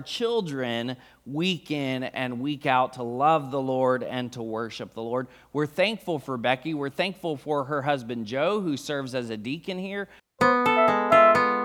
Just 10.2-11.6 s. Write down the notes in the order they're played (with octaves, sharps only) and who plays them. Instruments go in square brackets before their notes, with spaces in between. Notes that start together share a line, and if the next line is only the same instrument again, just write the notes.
[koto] B3 [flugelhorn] C5
[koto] A4
[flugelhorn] E5
[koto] G#3
[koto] F4 [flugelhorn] E5
[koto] B3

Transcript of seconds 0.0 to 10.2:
children week in and week out to love the Lord and to worship the Lord. We're thankful for Becky. We're thankful for her husband Joe, who serves as a deacon here.